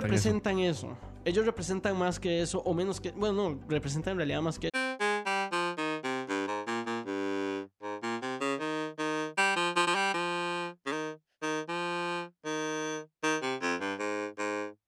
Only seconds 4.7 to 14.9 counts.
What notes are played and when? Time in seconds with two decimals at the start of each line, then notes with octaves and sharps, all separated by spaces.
4.74 C4
5.00 G#3
5.26 G3
5.52 F3
5.78 D#3
6.03 C3
6.29 G2
6.47 G#2
6.67 A#2
6.86 A#2
7.06 G2
7.82 G#2
8.02 A#2
8.22 C3
8.41 C#3
8.60 D#3
8.99 D#3
9.37 G3
9.56 F3
9.76 F3
9.87 F3
9.95 G3
10.14 F3
10.86 C#3
10.92 D#3
11.42 D#3
11.69 F3
12.45 D#3
13.23 D#3
13.42 C3
13.61 F2
13.81 G2
13.99 G#2
14.39 G#2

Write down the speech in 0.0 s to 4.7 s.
representan eso. Ellos representan más que eso, o menos que. Bueno, no, representan en realidad más que